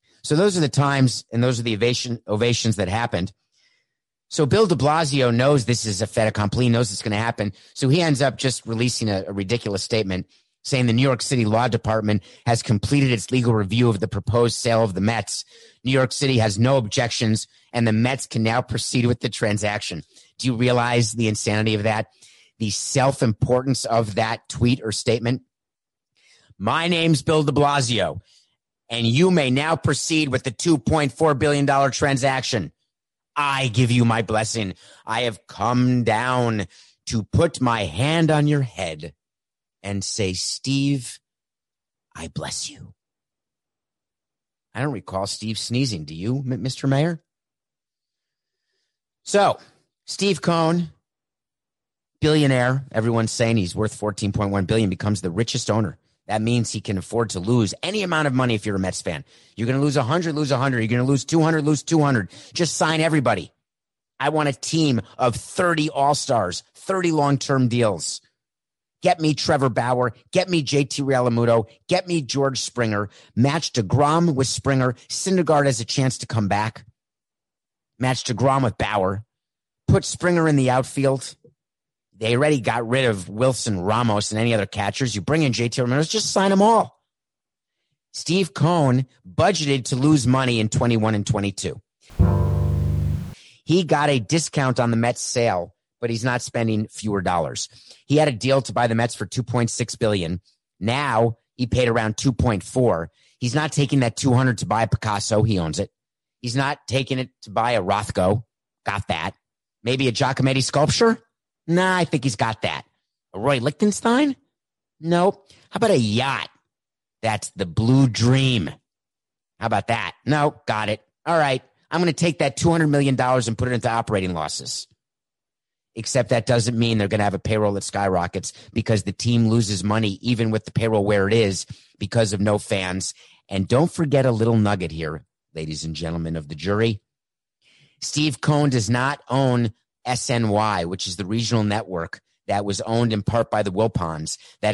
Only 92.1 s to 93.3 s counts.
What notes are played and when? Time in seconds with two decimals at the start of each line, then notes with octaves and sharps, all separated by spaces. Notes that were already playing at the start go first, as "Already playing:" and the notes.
92.19 D2 G2 F3